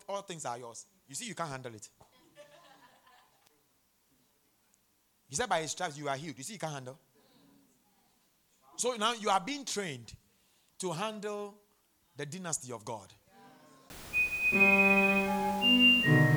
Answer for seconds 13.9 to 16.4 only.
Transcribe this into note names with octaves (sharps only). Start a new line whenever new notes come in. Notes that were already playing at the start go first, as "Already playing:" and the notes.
D#7
G3
G#5
B3 F7
B2 D3 D#3 A#6